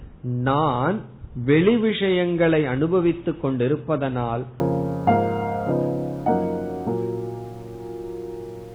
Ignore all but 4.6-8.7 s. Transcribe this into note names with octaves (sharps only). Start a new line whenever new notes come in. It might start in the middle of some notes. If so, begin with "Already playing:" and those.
Already playing: F2 C#3 F3 A#3
G#2 F3 A#3 F5
C#3 F3 B3 D#4
F#2 F3 A#3 D#4 F#5
A#2 F#3 A#3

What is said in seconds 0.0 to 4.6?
நான் வெளி விஷயங்களை அனுபவித்துக் கொண்டிருப்பதனால்